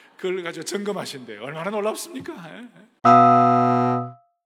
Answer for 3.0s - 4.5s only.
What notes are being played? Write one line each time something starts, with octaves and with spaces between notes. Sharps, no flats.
B2 F5 D#6 E6